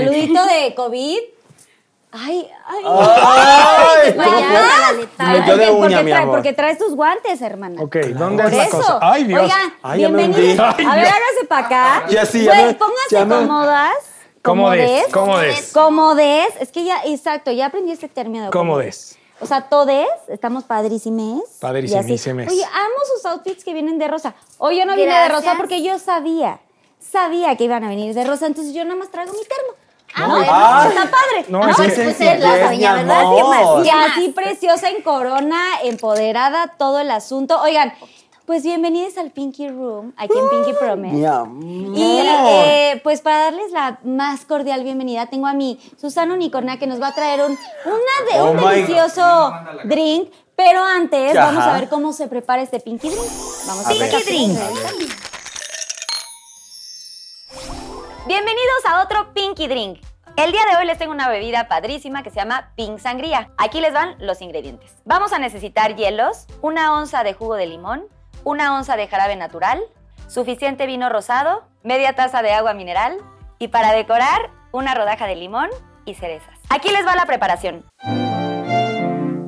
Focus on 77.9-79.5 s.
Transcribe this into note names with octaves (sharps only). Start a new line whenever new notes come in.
A2 F3 B3 D4 G5
F3 A3 D4
B2 A3 D4 F5
D3 F3 C4